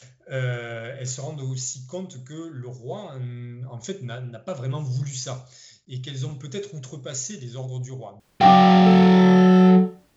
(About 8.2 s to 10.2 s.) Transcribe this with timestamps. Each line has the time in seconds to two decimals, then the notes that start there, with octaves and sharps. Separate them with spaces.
8.41 F#3 D4 F#4 F5 G5
8.86 A4